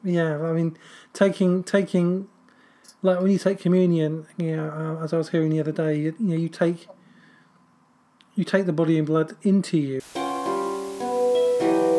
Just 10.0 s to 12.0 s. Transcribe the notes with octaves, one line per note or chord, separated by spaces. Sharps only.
C#4 F4 F#5 G5
G3 F4
B3
E5
E3 F#3 G4 D#5